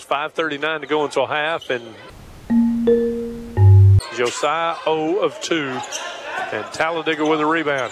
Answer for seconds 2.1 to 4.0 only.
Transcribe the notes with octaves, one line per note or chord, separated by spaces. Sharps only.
A#3
A#4
G2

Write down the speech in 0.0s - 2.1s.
5:39 to go until half, and